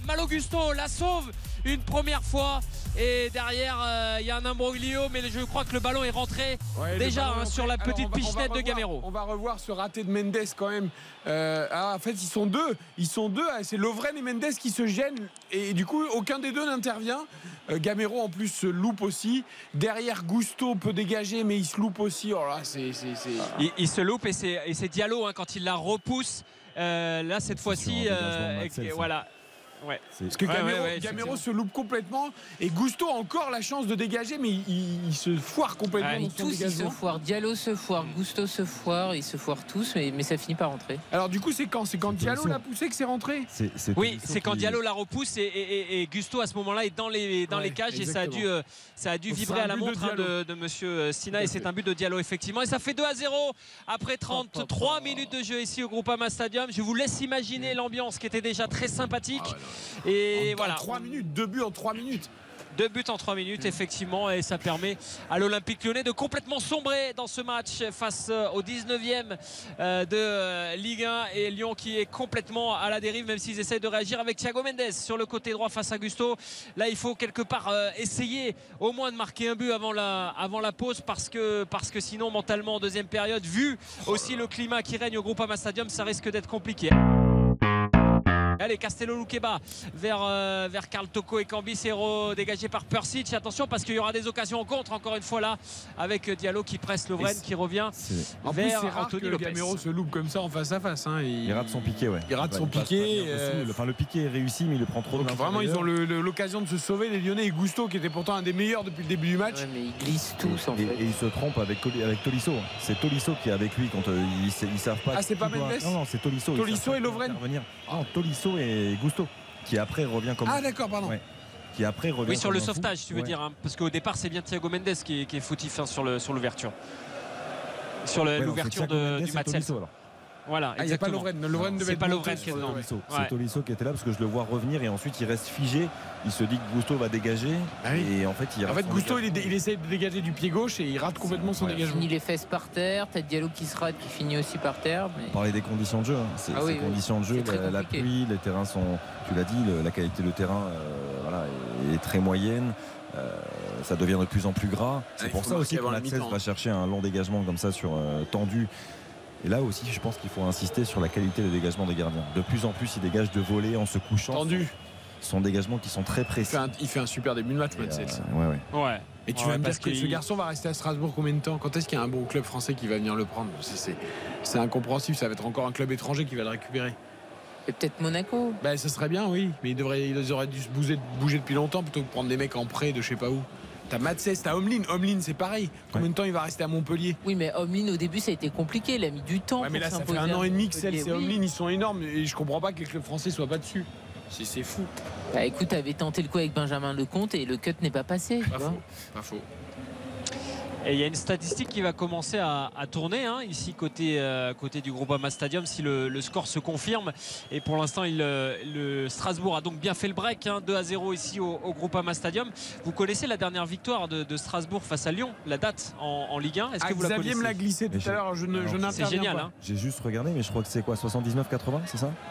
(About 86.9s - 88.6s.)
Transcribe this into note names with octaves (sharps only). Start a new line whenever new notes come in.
B1
G#2
A#1
F2